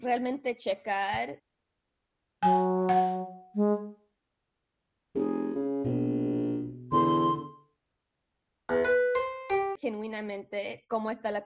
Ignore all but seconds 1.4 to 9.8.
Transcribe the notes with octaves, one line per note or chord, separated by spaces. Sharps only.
F#3 G#5
F#5
G#3
F1 G#4
C#3
A#1 B2
E2 D3 A4 C6
E2
B4
C5
G4